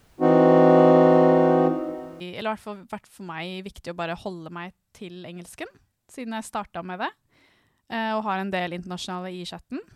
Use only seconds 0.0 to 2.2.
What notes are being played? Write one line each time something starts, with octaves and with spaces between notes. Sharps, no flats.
E3 C4 D#4 F#4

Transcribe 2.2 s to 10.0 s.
eller i hvert fall vært for meg viktig å bare holde meg til engelsken, siden jeg starta med det. Eh, og har en del internasjonale i chatten.